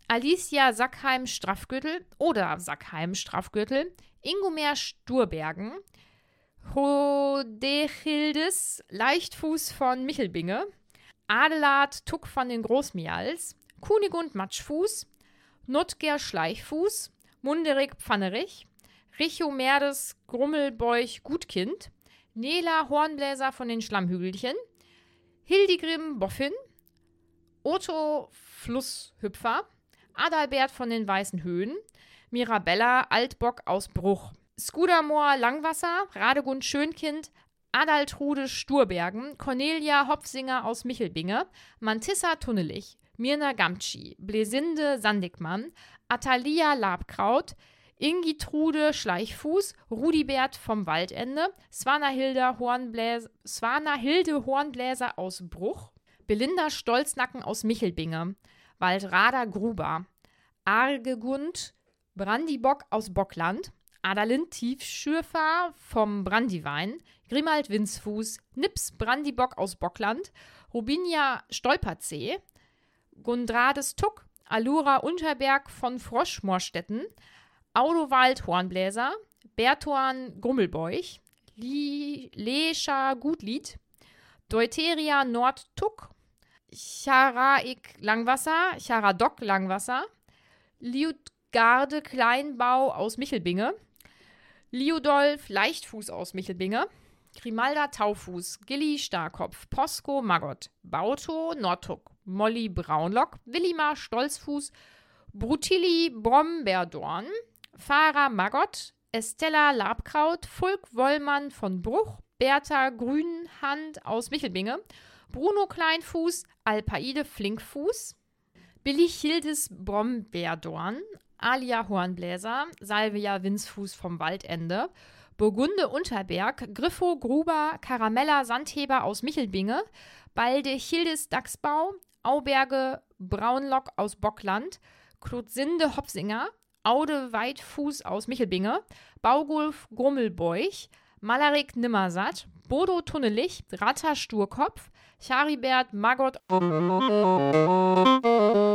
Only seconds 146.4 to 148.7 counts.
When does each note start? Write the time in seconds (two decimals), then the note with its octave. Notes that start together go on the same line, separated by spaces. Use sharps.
146.51 F#3
146.60 F3
146.70 D#3
146.80 F3
146.89 F#3
146.99 C4
147.09 G#3
147.24 F#3
147.38 C#3
147.53 D#3
147.67 F#3
147.96 F#3
148.05 C4
148.24 A#3
148.39 G#3
148.49 A#3
148.53 G#3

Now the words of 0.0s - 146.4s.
Alicia Sackheim Straffgürtel oder Sackheim Straffgürtel, Ingomer Sturbergen, Hodechildes Leichtfuß von Michelbinge, Adelard Tuck von den Großmials, Kunigund Matschfuß, Notger Schleichfuß, Munderig Pfannerich, Richo Merdes Grummelbeuch Gutkind, Nela Hornbläser von den Schlammhügelchen, Hildegrim Boffin, Otto Flusshüpfer, Adalbert von den Weißen Höhen, Mirabella Altbock aus Bruch, Skudamor Langwasser, Radegund Schönkind, Adaltrude Sturbergen, Cornelia Hopfsinger aus Michelbinge, Mantissa Tunnelich, Mirna Gamtschi, Blesinde Sandigmann, Atalia Labkraut, Ingitrude Schleichfuß, Rudibert vom Waldende, Swanahilde Hornbläser, Swanahilde Hornbläser aus Bruch, Belinda Stolznacken aus Michelbinge, Waldrada Gruber, Argegund Brandibock aus Bockland, Adalin Tiefschürfer vom Brandiwein, Grimald Winzfuß, Nips Brandibock aus Bockland, Rubinia Stolperzee, Gundrades Tuck, Alura Unterberg von Froschmoorstetten, Audowald Hornbläser, Bertuan Grummelbeuch, Lescha Gutlied, Deuteria Nordtuck, Charaik Langwasser, Charadok Langwasser, Liutgarde Kleinbau aus Michelbinge, Liudolf Leichtfuß aus Michelbinge, Grimalda Taufuß, Gilly Starkopf, Posko Magott, Bauto Nordtuck, Molly Braunlock, Willimar Stolzfuß, Brutilli Brombeerdorn, Farah Magott, Estella Labkraut, Fulk Wollmann von Bruch, Bertha Grünhand aus Michelbinge, Bruno Kleinfuß, Alpaide Flinkfuß, Billy Hildes Brombeerdorn, Alia Hornbläser, Salvia Winzfuß vom Waldende, Burgunde Unterberg, Griffo Gruber, Karamella Sandheber aus Michelbinge, Balde Hildes Dachsbau, Auberge Braunlock aus Bockland, Klotsinde Hopsinger, Aude Weitfuß aus Michelbinge, Baugulf Grummelbeuch, Malarik Nimmersatt, Bodo Tunnelich, Ratter Sturkopf, Charibert Magott